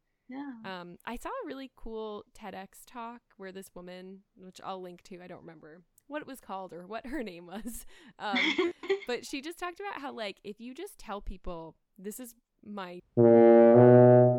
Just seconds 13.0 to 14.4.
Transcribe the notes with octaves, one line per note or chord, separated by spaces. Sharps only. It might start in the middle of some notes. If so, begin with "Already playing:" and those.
A#2
B2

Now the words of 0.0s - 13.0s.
yeah. Um I saw a really cool TEDx talk where this woman, which I'll link to, I don't remember what it was called or what her name was. Um but she just talked about how like if you just tell people this is my